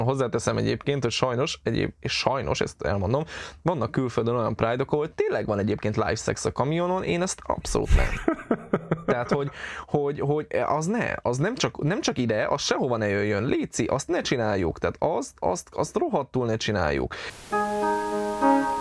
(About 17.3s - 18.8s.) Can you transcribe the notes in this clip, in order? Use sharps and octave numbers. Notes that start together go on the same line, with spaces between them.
G#3 G#4
D#4
G#3
C#4 D#4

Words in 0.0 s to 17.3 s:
Hozzáteszem egyébként, hogy sajnos, egyéb, és sajnos, ezt elmondom, vannak külföldön olyan Pride-ok, ahol tényleg van egyébként live sex a kamionon, én ezt abszolút nem. Tehát, hogy, hogy, hogy az ne, az nem csak, nem csak ide, az sehova ne jöjjön. Léci, azt ne csináljuk. Tehát azt, azt, azt rohadtul ne csináljuk.